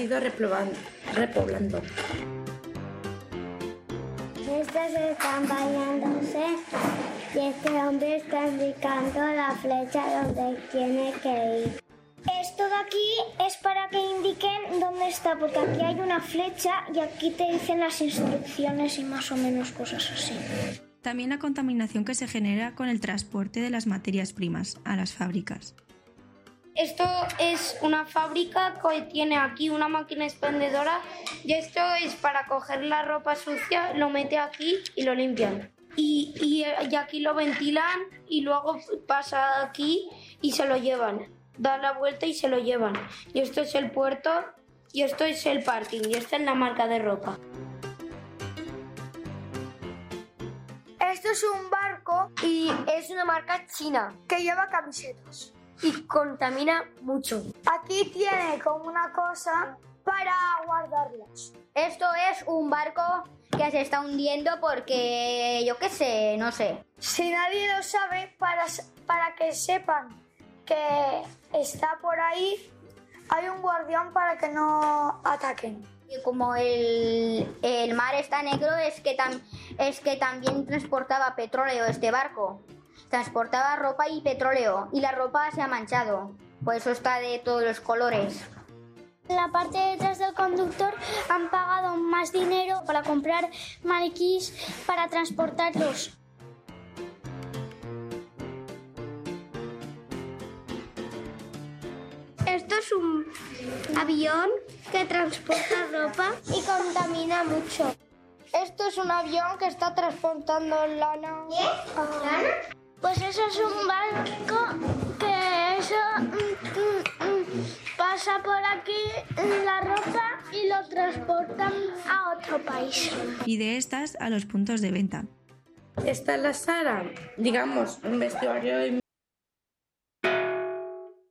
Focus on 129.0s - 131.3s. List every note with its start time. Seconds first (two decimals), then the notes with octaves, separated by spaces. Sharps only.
130.24 F#4 G#4 E5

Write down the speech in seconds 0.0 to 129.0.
ido repoblando. Estas están bañándose y este hombre está indicando la flecha donde tiene que ir. Esto de aquí es para que indiquen dónde está, porque aquí hay una flecha y aquí te dicen las instrucciones y más o menos cosas así. También la contaminación que se genera con el transporte de las materias primas a las fábricas. Esto es una fábrica que tiene aquí una máquina expendedora y esto es para coger la ropa sucia, lo mete aquí y lo limpian. Y, y, y aquí lo ventilan y luego pasa aquí y se lo llevan da la vuelta y se lo llevan. Y esto es el puerto y esto es el parking y esta es la marca de ropa. Esto es un barco y es una marca china que lleva camisetas y contamina mucho. Aquí tiene como una cosa para guardarlas. Esto es un barco que se está hundiendo porque yo qué sé, no sé. Si nadie lo sabe, para, para que sepan que está por ahí, hay un guardián para que no ataquen. Y como el, mar está negro, es que, es que también transportaba petróleo este barco. Transportaba ropa y petróleo y la ropa se ha manchado. Por eso está de todos los colores. En la parte de detrás del conductor han pagado más dinero para comprar maniquís para transportarlos. Es un avión que transporta ropa y contamina mucho. Esto es un avión que está transportando lana. ¿Lana? Pues eso es un barco que eso mm, mm, mm, pasa por aquí la ropa y lo transportan a otro país. Y de estas a los puntos de venta. Está la sala, digamos, un vestuario